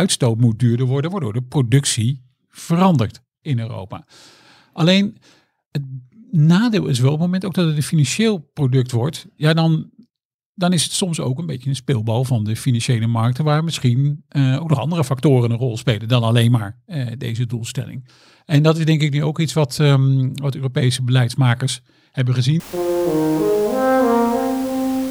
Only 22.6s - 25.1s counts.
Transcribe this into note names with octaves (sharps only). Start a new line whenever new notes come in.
F3
D#3
G#3
C4
A#3
C4
C4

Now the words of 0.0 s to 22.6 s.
uitstoot moet duurder worden, waardoor de productie verandert in Europa. Alleen het nadeel is wel op het moment ook dat het een financieel product wordt, ja, dan, dan is het soms ook een beetje een speelbal van de financiële markten, waar misschien eh, ook nog andere factoren een rol spelen dan alleen maar eh, deze doelstelling. En dat is denk ik nu ook iets wat, ehm, wat Europese beleidsmakers hebben gezien.